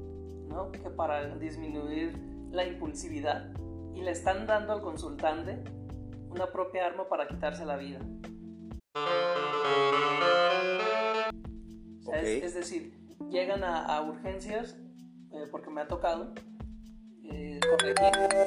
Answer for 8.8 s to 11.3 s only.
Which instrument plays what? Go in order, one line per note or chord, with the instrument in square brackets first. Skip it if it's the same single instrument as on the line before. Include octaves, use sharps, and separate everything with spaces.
[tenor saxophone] D3
F3
D3
D3
C#3
D3
F3
F#3
A3
A3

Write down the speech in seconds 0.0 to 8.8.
¿no? que para disminuir la impulsividad y le están dando al consultante una propia arma para quitarse la vida.